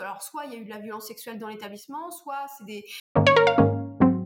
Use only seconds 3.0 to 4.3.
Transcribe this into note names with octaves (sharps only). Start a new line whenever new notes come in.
G#2 D#3 A#3 C#4
C#5
A#4
F5
G#2 D#3 A#3 C#4
G#2 F#3 C4